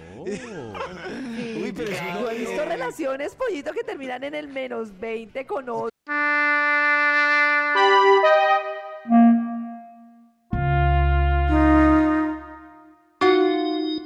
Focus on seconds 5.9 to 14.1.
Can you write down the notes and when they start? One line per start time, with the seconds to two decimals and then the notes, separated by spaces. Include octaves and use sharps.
6.09 D4
7.75 G4 B5
8.23 D#5 G5
9.08 A#3
10.53 C#2 F4
11.49 D#4
13.21 D#4 F4 F#4 F#5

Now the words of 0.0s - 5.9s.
Uy, pero es que Yo he visto Claro. relaciones, pollito, que terminan en el menos 20 con odio.